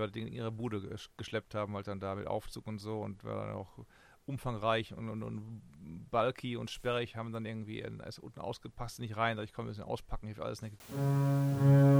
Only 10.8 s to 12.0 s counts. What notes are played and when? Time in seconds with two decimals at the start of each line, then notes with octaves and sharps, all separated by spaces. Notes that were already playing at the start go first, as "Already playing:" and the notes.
10.93 C#3
11.56 C#3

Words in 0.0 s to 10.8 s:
wir den in ihrer Bude geschleppt haben, halt dann da mit Aufzug und so und wir dann auch umfangreich und, und, und bulky und sperrig, haben dann irgendwie es unten ausgepasst, nicht rein, ich konnte ein bisschen auspacken, hilft alles nicht,